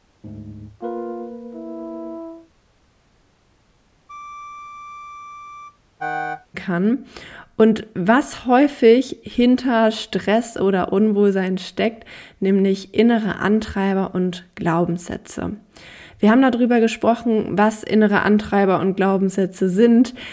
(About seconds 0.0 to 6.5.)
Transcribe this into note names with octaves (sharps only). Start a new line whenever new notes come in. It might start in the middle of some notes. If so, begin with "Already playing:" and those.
D2 G#2
A#3 F4 A#4 B4
E4
D6
D#3 F#5 G5